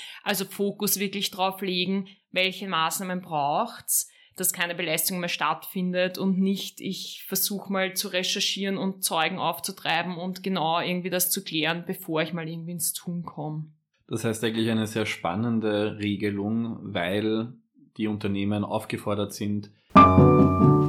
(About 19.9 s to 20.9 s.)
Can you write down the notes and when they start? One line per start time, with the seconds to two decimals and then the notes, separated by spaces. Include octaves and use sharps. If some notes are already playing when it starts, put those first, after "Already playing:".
19.96 F#2 D6
20.17 D3 F#3 B3
20.39 F#2
20.59 D3 F#3 A3